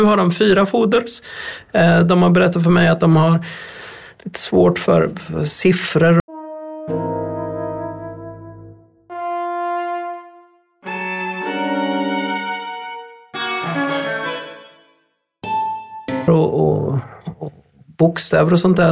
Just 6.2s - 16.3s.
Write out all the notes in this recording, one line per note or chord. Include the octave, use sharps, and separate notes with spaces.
D#4
G#1 E3 A#3 C4 E4 G#4 A#4
F4
F#3 A5
G3 C#4 D4 A#4 F#5
A#3 F#4
A#2 D#3 E3
C#4
D#3 G#4 C#5
A3
E4 B4
A5
C3